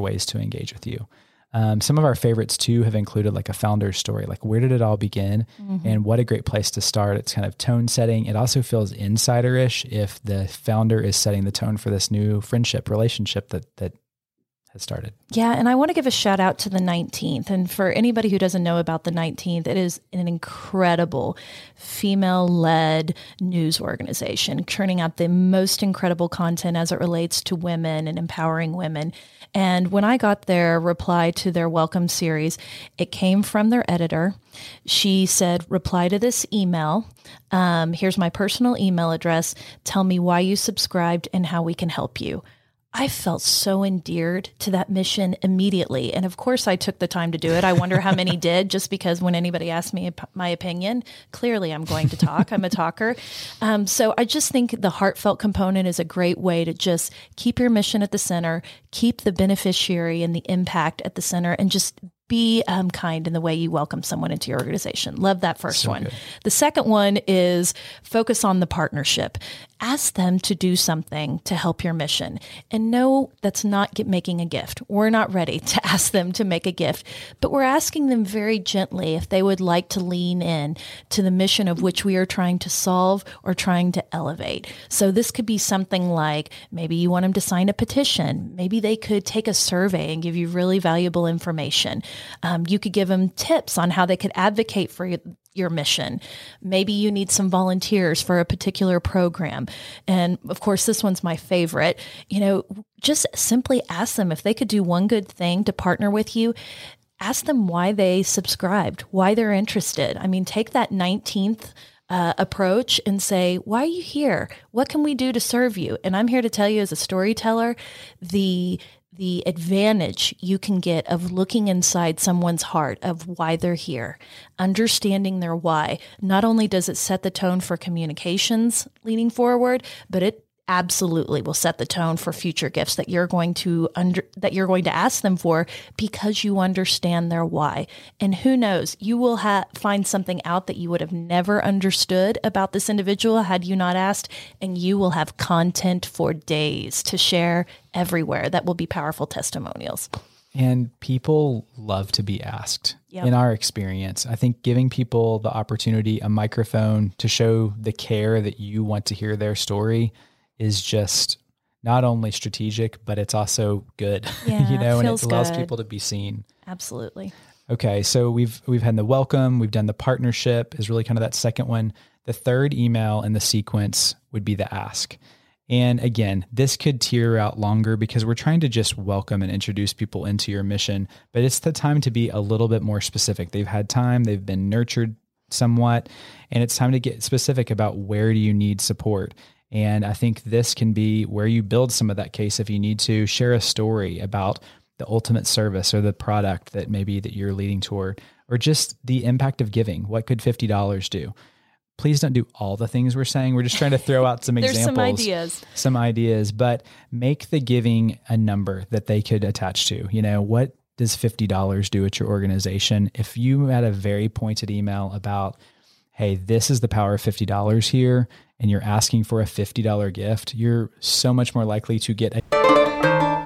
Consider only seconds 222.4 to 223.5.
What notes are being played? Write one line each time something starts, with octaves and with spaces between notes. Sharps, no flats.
A3 D5
D4 C5
D5
D4
D#3 C5
D4